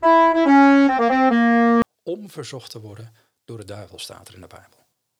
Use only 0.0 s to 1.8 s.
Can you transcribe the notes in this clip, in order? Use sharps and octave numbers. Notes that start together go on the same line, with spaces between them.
E4
E4
C#4
C4
A#3
C4
A#3